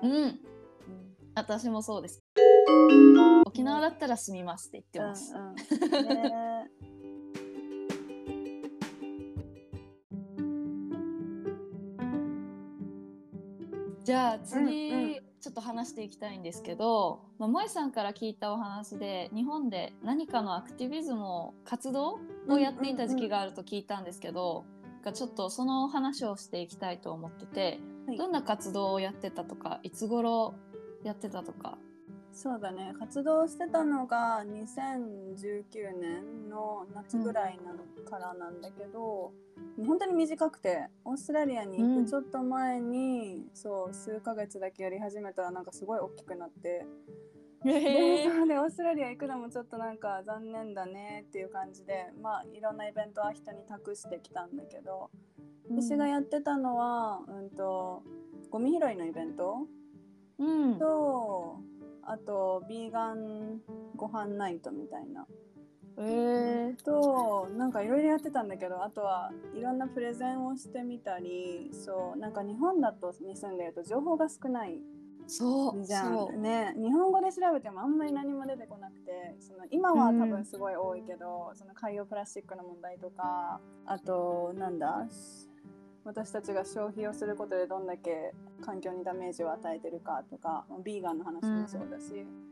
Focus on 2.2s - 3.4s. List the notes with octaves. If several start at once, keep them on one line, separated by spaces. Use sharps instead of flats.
G#4 A4 B4 F#5
D#4 C5 C#5 C#6
C#4 D#4 G#4
E4 F4 F5 A#5